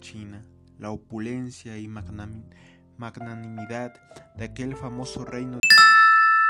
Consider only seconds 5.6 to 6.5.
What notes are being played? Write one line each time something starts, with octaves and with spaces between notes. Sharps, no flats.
E7
A6
E6